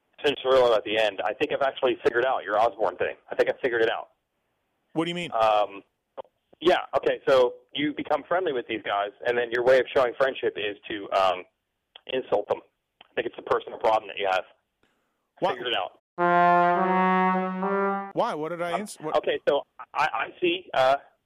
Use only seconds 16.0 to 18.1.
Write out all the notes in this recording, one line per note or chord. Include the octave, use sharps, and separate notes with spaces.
F3
F#3
F#3
G3